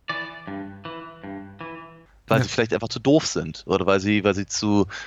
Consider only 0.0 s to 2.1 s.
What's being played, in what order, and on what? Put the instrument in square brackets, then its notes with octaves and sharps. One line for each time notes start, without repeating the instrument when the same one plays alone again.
[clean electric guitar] E3 D5
G2
E3
G2
E3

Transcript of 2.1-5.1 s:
weil ja. sie vielleicht einfach zu doof sind oder weil sie, weil sie zu,